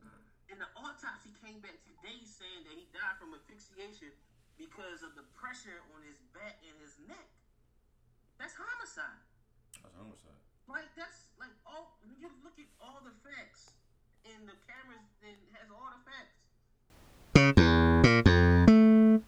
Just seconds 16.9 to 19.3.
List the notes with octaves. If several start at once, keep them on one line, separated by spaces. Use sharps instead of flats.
C#3
E2
A#2
F2
A3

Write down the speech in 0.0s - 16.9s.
And the autopsy came back today saying that he died from asphyxiation because of the pressure on his back and his neck. That's homicide. That's homicide. Like that's like all when you look at all the facts and the cameras and has all the facts.